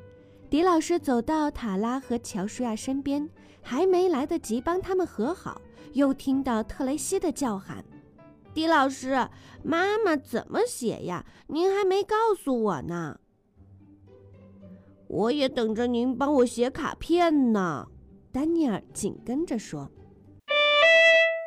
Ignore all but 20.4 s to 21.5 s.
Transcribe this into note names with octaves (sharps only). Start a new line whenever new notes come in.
D5
E5